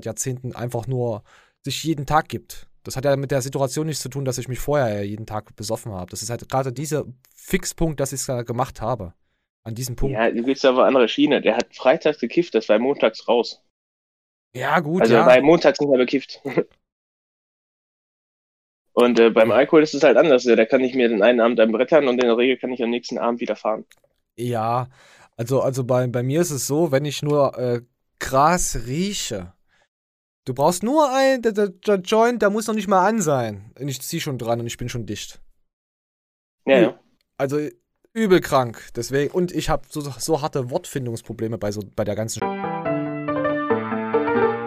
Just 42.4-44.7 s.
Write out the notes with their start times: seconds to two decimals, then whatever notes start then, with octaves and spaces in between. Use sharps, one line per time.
42.42 G3 G5
42.63 E3
42.85 D3 E5
43.06 D3
43.28 D4 D5
43.36 C5
43.44 D4 D5
43.70 A2 A4
43.91 A2
44.13 D4 A4
44.27 A#4
44.34 A#2 G4
44.42 A4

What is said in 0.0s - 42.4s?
Jahrzehnten einfach nur sich jeden Tag gibt. Das hat ja mit der Situation nichts zu tun, dass ich mich vorher ja jeden Tag besoffen habe. Das ist halt gerade dieser Fixpunkt, dass ich es da gemacht habe. An diesem Punkt. Ja, du gehst aber andere Schiene. Der hat freitags gekifft, das war montags raus. Ja, gut, also ja. er war montags nicht mehr bekifft. Und äh, beim Alkohol ist es halt anders. Der kann ich mir den einen Abend brettern und in der Regel kann ich am nächsten Abend wieder fahren. Ja, also, also bei, bei mir ist es so, wenn ich nur äh, Gras rieche, du brauchst nur ein, der, der, der Joint, der muss noch nicht mal an sein. Und ich zieh schon dran und ich bin schon dicht. Ja, ja. Also übel krank, deswegen, und ich habe so, so harte Wortfindungsprobleme bei, so, bei der ganzen